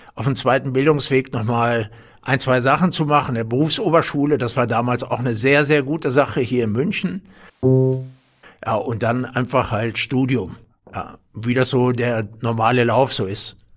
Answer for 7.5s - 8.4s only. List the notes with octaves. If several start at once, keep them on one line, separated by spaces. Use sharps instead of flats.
C3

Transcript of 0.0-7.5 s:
auf dem zweiten Bildungsweg nochmal ein, zwei Sachen zu machen. Der Berufsoberschule, das war damals auch eine sehr, sehr gute Sache hier in München.